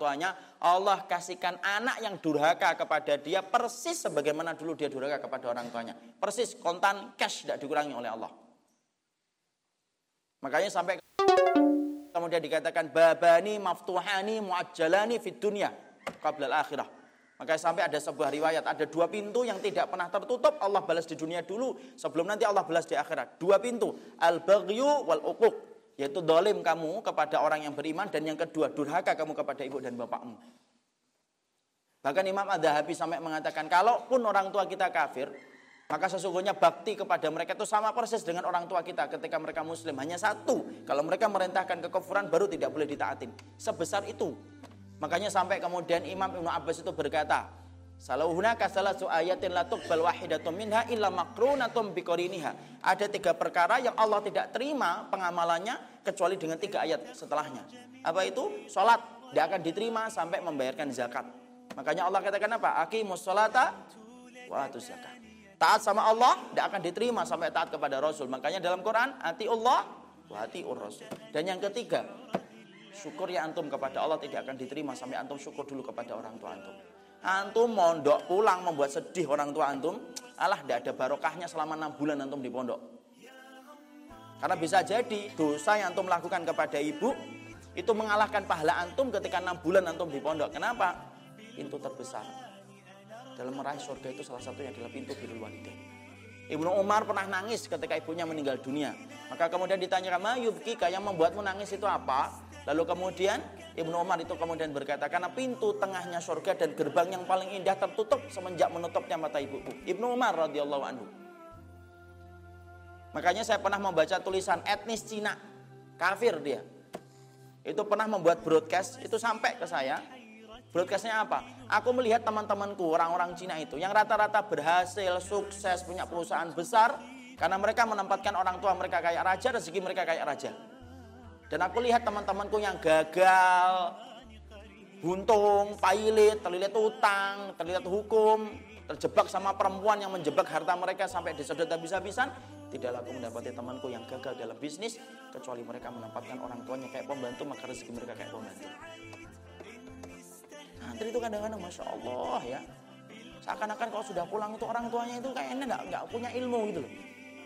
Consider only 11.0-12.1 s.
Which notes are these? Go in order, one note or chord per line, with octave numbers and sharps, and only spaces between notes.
G4
F#4
C#5
F5
D4